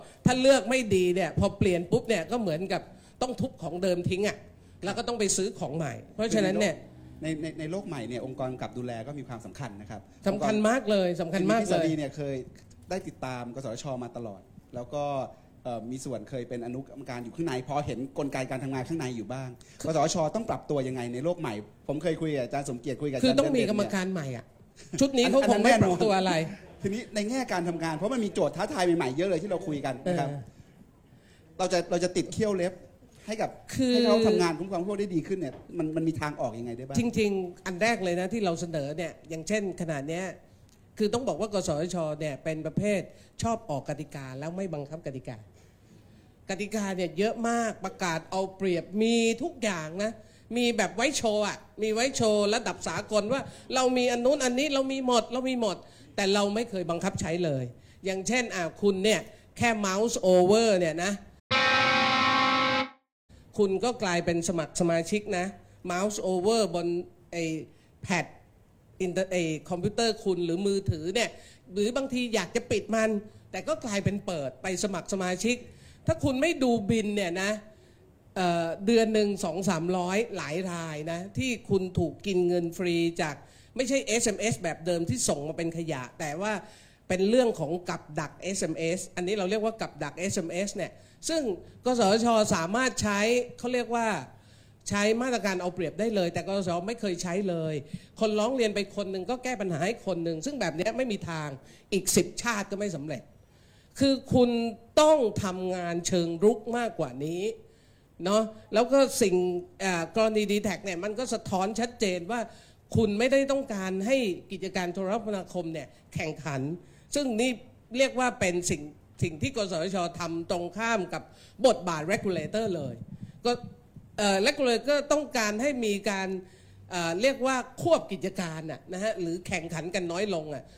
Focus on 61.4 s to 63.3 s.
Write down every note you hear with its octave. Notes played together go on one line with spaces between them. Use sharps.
C4 C#4